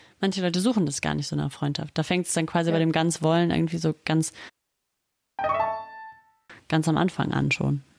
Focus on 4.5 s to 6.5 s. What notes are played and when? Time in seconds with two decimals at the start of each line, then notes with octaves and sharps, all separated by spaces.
5.39 G5
5.44 D#5
5.49 C#6
5.54 E5
5.60 A5